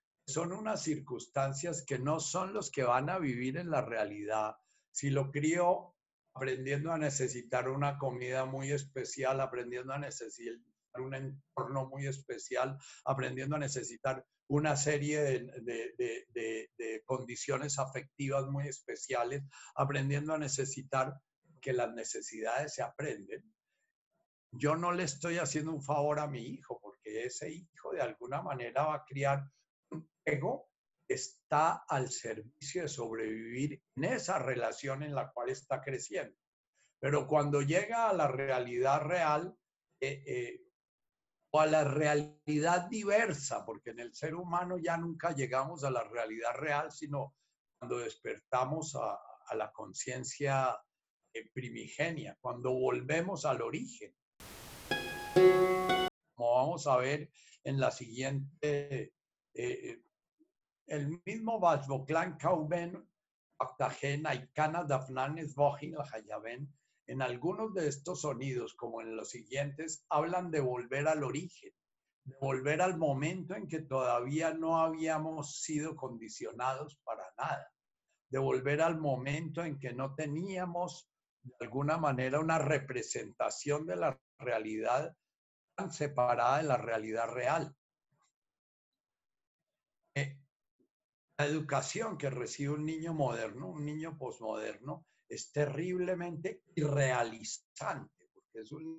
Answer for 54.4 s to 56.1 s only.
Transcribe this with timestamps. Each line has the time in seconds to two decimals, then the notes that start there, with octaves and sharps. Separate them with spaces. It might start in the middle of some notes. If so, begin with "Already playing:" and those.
54.91 G#5
55.36 F#3
55.89 F#5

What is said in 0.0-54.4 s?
son unas circunstancias que no son los que van a vivir en la realidad, si lo crío aprendiendo a necesitar una comida muy especial, aprendiendo a necesitar un entorno muy especial, aprendiendo a necesitar una serie de, condiciones afectivas muy especiales, aprendiendo a necesitar que las necesidades se aprenden. Yo no le estoy haciendo un favor a mi hijo porque que ese hijo de alguna manera va a criar un ego está al servicio de sobrevivir en esa relación en la cual está creciendo. Pero cuando llega a la realidad real, eh, eh, o a la realidad diversa, porque en el ser humano ya nunca llegamos a la realidad real, sino cuando despertamos a, la conciencia eh, primigenia, cuando volvemos al origen,